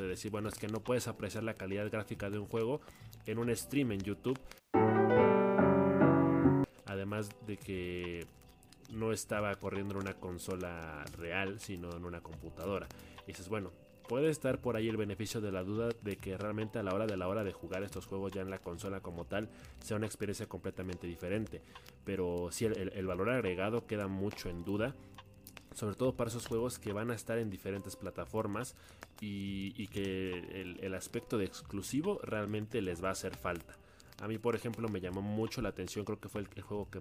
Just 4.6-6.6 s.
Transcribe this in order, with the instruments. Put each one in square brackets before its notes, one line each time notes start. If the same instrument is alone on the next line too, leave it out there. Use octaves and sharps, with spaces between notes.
[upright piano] A2 F#3 A4
F#4
G4
B4
B2 G3 A4
F#2 C#3 G3
F#2 C#3 E3
C#3 F#3